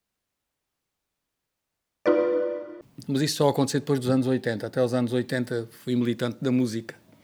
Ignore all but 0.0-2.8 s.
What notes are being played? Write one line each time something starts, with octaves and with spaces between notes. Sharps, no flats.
D#4 F4 B4 D5